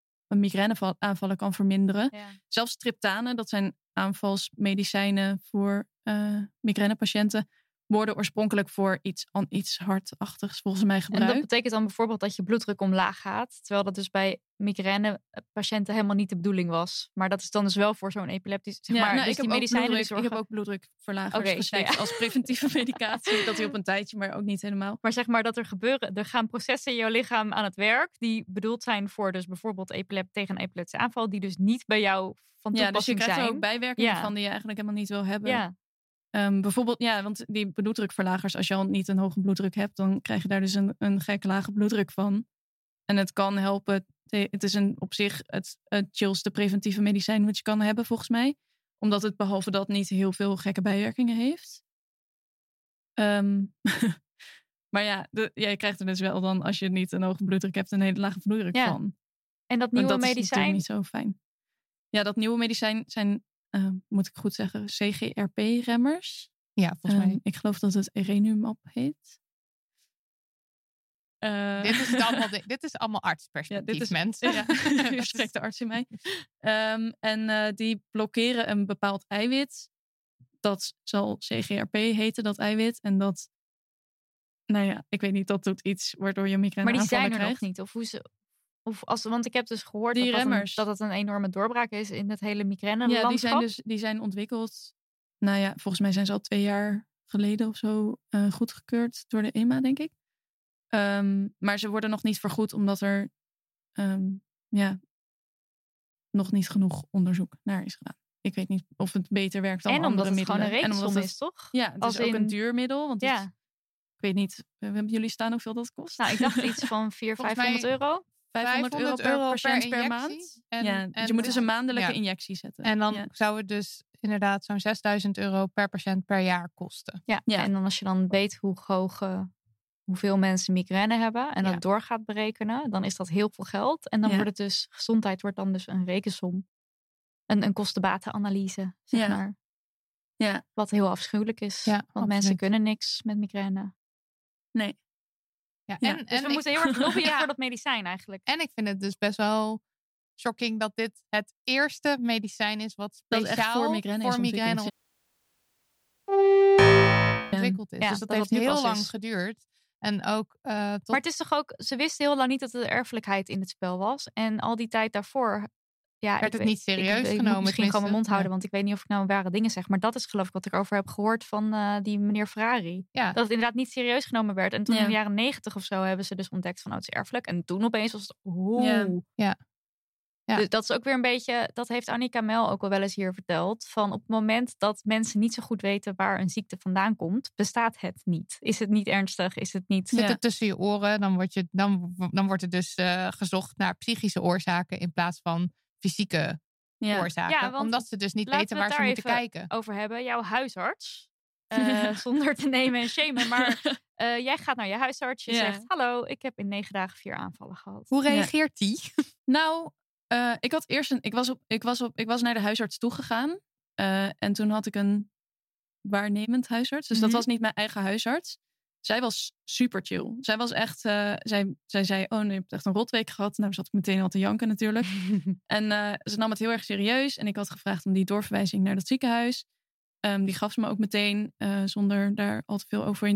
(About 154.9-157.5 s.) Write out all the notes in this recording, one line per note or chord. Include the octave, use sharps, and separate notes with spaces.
G4
A1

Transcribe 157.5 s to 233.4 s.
ontwikkeld is. Ja, dus dat, dat heeft het heel lang is. geduurd. En ook eh, tot Maar het is toch ook, ze wisten heel lang niet dat er erfelijkheid in het spel was. En al die tijd daarvoor. Ja, Werd het weet- niet serieus ik, ik, genomen, misschien gewoon mijn mond houden, want ik weet niet of ik nou ware dingen zeg. Maar dat is geloof ik wat ik over heb gehoord van eh, die meneer Ferrari. ja, Dat het inderdaad niet serieus genomen werd. En toen Ja. in de jaren negentig of zo hebben ze dus ontdekt van oh, het is erfelijk. En toen opeens was het oeh. Ja. Ja. Ja. Dus dat is ook weer een beetje, dat heeft Annika Mel ook al wel eens hier verteld. Van op het moment dat mensen niet zo goed weten waar een ziekte vandaan komt, bestaat het niet. Is het niet ernstig? Is het niet. zit het tussen je oren, dan wordt, je, dan, dan wordt er dus eh, gezocht naar psychische oorzaken in plaats van fysieke Ja. oorzaken. Ja, omdat ze dus niet weten we waar ze moeten even kijken. over hebben. Jouw huisarts. eh, zonder te nemen en shamen. Maar eh, jij gaat naar je huisarts. Je Ja. zegt: Hallo, ik heb in negen dagen vier aanvallen gehad. Hoe reageert die? Nou, eh, ik had eerst een. Ik was, op, ik, was op, ik was naar de huisarts toegegaan. En toen had ik een waarnemend huisarts. Dus dat Mhm. was niet mijn eigen huisarts. Zij was super chill. Zij was echt. eh, zij, zij zei: Oh, nee, je hebt echt een rotweek gehad. Nou, zat ik meteen al te janken natuurlijk. En eh, ze nam het heel erg serieus. En ik had gevraagd om die doorverwijzing naar dat ziekenhuis. Ehm, die gaf ze me ook meteen, eh, zonder daar al te veel over in